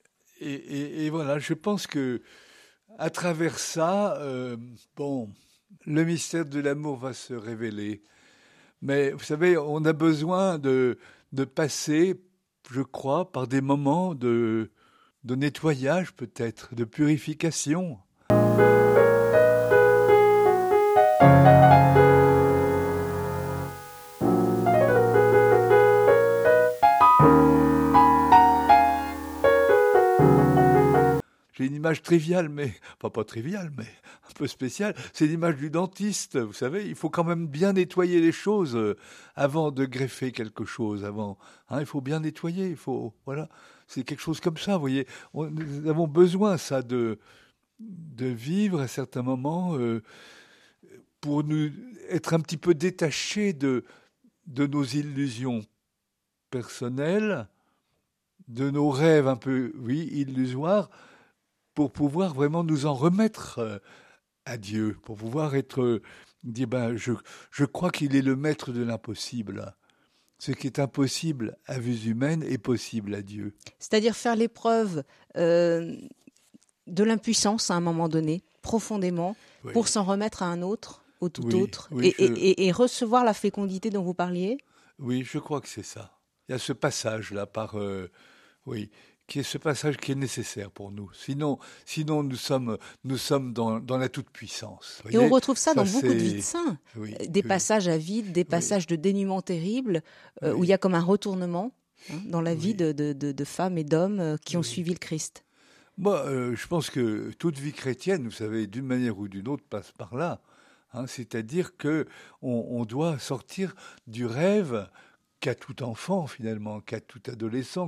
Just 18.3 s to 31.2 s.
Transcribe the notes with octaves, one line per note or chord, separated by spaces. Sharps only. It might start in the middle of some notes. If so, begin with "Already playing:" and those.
Already playing: A#1 A#2 G#3 D#5
G#4 B4
A#4 C#5
B4 D#5
G#4 B4
G#4
F#4
G#4
D#5 F#5
F#1 F2 C#3 C#5 F5
D#5 F#5
F#5
F5 G#5
G#4 B4
A#1 A#2 F#3
F5
D#5
C#5
B4
F#4 A#4
G#4 B4
G#4 B4
F#4 A#4
G#4 B4
A#4 C#5
B4 D#5
F5 G#5
B5 D#6
D#2 D#3 A#3 C#4
G#5 B5
F#5 A#5
F5 G#5
A#4 C#5
G#4 B4
F#4 A#4
D#2 C#3 F#3 B3 G#4
F#4
F#4
G#4
F#4 A#4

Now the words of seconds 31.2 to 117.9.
J'ai une image triviale, mais pas pas triviale, mais un peu spéciale. C'est l'image du dentiste. Vous savez, il faut quand même bien nettoyer les choses euh, avant de greffer quelque chose. Avant, hein, il faut bien nettoyer. Il faut, voilà, c'est quelque chose comme ça. Vous voyez, nous avons besoin ça de de vivre à certains moments euh, pour nous être un petit peu détachés de de nos illusions personnelles, de nos rêves un peu, oui, illusoires pour pouvoir vraiment nous en remettre euh, à Dieu, pour pouvoir être euh, dit ben je je crois qu'il est le maître de l'impossible. Ce qui est impossible à vue humaine est possible à Dieu. C'est-à-dire faire l'épreuve euh, de l'impuissance à un moment donné, profondément, Oui. pour s'en remettre à un autre, au tout Oui, autre, oui, et, je- et- recevoir la fécondité dont vous parliez? Oui, je crois que c'est ça. Il y a ce passage là par euh, oui, qui est ce passage qui est nécessaire pour nous. Sinon, sinon nous sommes nous sommes dans dans la toute puissance. Et on retrouve ça, dans beaucoup de vies de saints. Oui, Euh, Des oui. passages à vide, des passages de dénuement terrible, euh, où il y a comme un retournement hein, dans la vie de, de, de, de femmes et d'hommes euh, qui ont suivi le Christ. Moi, euh, je pense que toute vie chrétienne, vous savez, d'une manière ou d'une autre, passe par là. Hein, C'est-à-dire que on, on doit sortir du rêve qu'a tout enfant finalement, qu'a tout adolescent,